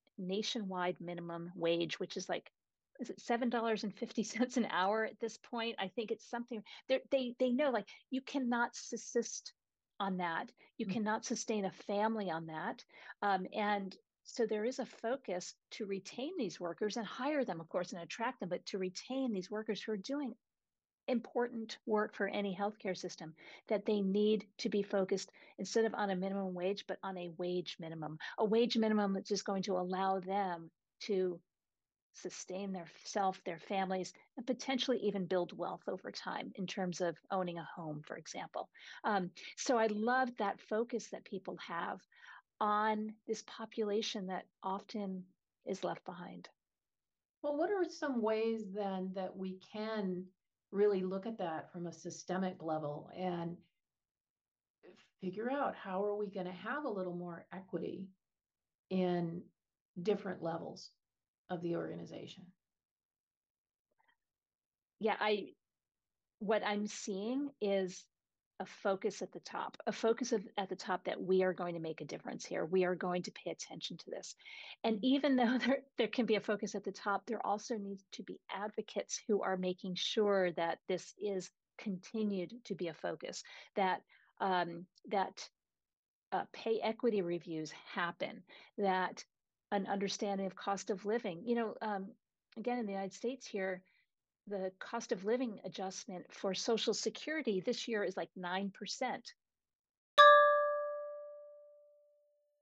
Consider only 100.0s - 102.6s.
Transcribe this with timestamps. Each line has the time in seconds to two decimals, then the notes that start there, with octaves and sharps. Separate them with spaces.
100.18 D5 D6 G#6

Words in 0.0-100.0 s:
nationwide minimum wage which is like is it seven dollars and fifty cents an hour at this point? I think it's something they they know like you cannot subsist on that. You mm-hmm. cannot sustain a family on that. Um, and so there is a focus to retain these workers and hire them of course and attract them but to retain these workers who are doing important work for any healthcare system that they need to be focused instead of on a minimum wage, but on a wage minimum, a wage minimum that's just going to allow them to sustain their self, their families, and potentially even build wealth over time in terms of owning a home, for example. Um, so I love that focus that people have on this population that often is left behind. Well, what are some ways then that we can really look at that from a systemic level and figure out how are we going to have a little more equity in different levels of the organization. Yeah i what i'm seeing is a focus at the top, a focus of, at the top that we are going to make a difference here. We are going to pay attention to this. And even though there, there can be a focus at the top, there also needs to be advocates who are making sure that this is continued to be a focus, that um, that uh, pay equity reviews happen, that an understanding of cost of living. You know, um, again, in the United States here, the cost of living adjustment for Social Security this year is like 9%